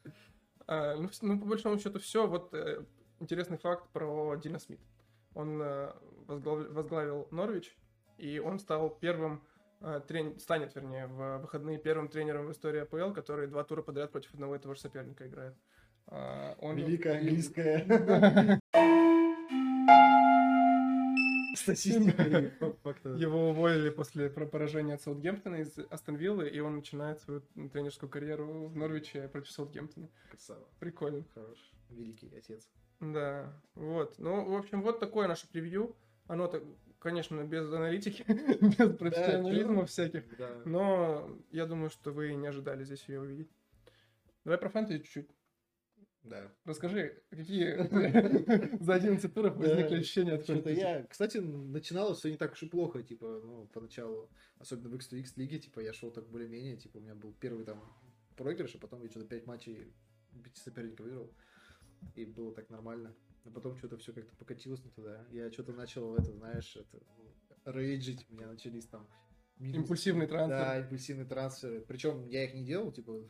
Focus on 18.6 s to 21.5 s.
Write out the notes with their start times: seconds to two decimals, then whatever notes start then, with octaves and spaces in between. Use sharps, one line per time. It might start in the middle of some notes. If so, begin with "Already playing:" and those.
18.74 E4 E5 A#5
19.49 C4
19.88 F5 G#5
21.17 E7